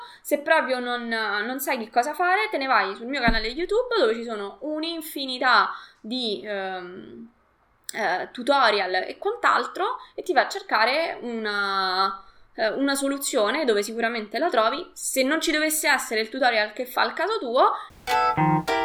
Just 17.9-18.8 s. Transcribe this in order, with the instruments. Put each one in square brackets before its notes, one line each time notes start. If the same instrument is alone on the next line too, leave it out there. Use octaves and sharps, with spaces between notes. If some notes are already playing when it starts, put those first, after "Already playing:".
[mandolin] B3 E4 A4
[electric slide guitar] D#3 F3
[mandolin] E4 G4 A#4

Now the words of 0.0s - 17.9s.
se proprio non, non, sai che cosa fare, te ne vai sul mio canale YouTube dove ci sono un'infinità di ehm, eh, tutorial e quant'altro e ti vai a cercare una eh, una soluzione dove sicuramente la trovi. Se non ci dovesse essere il tutorial che fa il caso tuo,